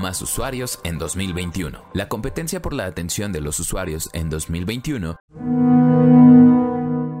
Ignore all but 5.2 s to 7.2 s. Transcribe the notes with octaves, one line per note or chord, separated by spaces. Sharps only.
D#3 B3